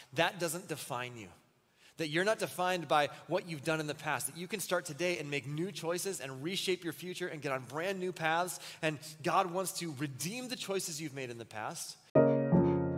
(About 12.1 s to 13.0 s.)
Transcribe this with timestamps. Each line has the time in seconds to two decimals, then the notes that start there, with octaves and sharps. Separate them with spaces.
12.15 C#3 A#3 C#4 A#4 D#5
12.52 F2 C#3 F3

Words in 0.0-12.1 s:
that doesn't define you. That you're not defined by what you've done in the past. That you can start today and make new choices and reshape your future and get on brand new paths. And God wants to redeem the choices you've made in the past.